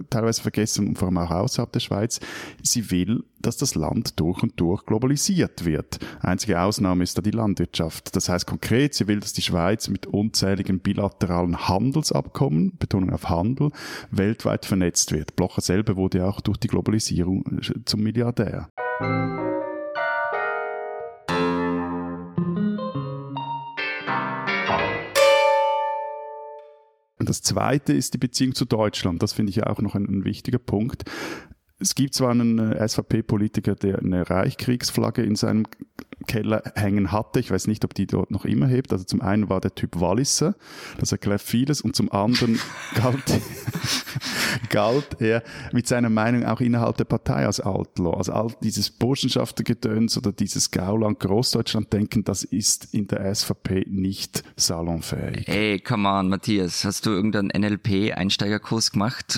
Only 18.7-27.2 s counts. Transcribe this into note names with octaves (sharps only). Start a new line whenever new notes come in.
B4 D#5 F#5
A1 C4 G4 E6 C7
D#4 F#4 C#5
D5
D5 E5 F5 A#5 D6 F#6
G#4 A#4 D#5 F5 F#5
F2
F3
G#3
C5
C#3
A#5
D4 G4 A4 C5
C3 D#3 G3 B3
G3 D4 G4 A#4 C#5 F5
E2 G2 A#2 G#3 E5 A#5
G#1 E4 G#4
A4 C#5 D5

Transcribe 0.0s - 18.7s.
teilweise vergessen und vor allem auch außerhalb der Schweiz, sie will, dass das Land durch und durch globalisiert wird. Einzige Ausnahme ist da die Landwirtschaft. Das heißt konkret, sie will, dass die Schweiz mit unzähligen bilateralen Handelsabkommen, Betonung auf Handel, weltweit vernetzt wird. Blocher selber wurde ja auch durch die Globalisierung zum Milliardär.